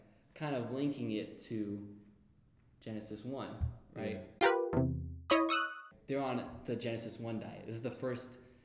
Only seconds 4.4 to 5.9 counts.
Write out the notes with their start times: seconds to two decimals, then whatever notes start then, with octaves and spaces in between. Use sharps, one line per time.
4.41 F4 G4 A#4 B4
4.73 E2 C3
5.30 E4 C#5 D#5 B5 D#6
5.49 C#6 D#6 E6 F#6